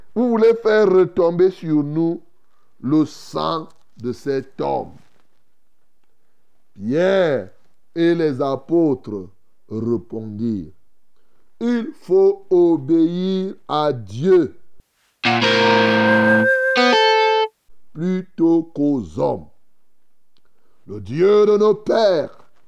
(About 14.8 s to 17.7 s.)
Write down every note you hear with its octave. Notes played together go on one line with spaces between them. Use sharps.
A#2 F#5
A2 A#4 C5
B3
A4